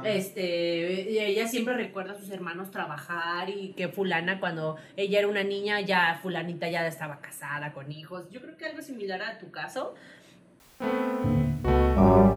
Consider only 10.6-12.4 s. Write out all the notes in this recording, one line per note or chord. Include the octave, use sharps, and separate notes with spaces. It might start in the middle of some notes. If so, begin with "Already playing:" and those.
A3 B3 C4
D#2 A#2 D3
C#2 B2 A3 F#4
G#1 F#2 F3 G3 E5 D6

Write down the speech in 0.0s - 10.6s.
Este, ella siempre recuerda a sus hermanos trabajar y que fulana cuando ella era una niña, ya fulanita ya estaba casada con hijos. Yo creo que algo similar a tu caso.